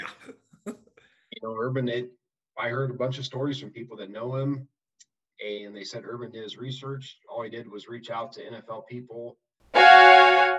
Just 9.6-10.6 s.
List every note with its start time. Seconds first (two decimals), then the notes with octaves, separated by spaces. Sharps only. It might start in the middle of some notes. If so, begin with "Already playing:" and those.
9.75 F#4 C#5 F5 F#5 G#5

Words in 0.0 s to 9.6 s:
Yeah. you know, Urban, it, I heard a bunch of stories from people that know him, and they said Urban did his research. All he did was reach out to NFL people,